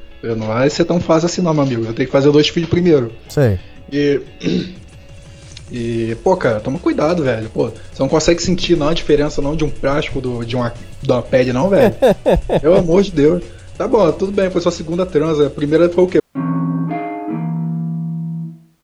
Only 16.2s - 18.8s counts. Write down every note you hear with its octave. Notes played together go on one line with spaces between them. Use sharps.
B1 E3 F#3 C4 C#4
D4 D#4 G#4 F5
E3 A#3 E4